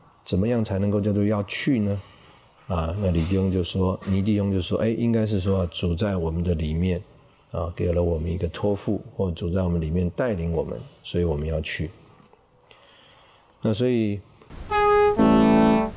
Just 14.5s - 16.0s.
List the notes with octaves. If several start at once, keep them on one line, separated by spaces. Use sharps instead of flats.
G#4
A1 G3 A3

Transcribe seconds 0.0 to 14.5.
怎么样才能够叫做要去呢？啊，那李弟兄就说，尼弟兄就说：“哎，应该是说主在我们的里面啊，给了我们一个托付，或主在我们里面带领我们，所以我们要去。”那所以，